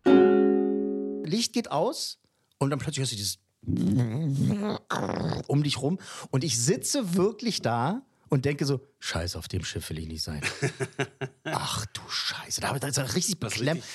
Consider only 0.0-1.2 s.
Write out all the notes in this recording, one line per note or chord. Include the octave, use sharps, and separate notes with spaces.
G#3 C#4 F#4